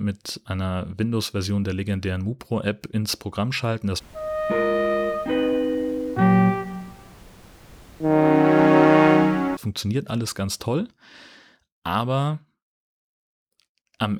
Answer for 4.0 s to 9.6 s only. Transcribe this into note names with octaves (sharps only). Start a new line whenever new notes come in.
D#5
G#3 F4 A#4
C4 D#4 B4
A#2 F#3 G4
D#3 F#3 C#4